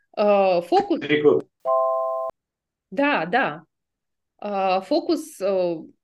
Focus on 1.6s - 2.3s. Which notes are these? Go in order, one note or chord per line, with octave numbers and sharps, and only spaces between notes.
C5 E5 G5 C6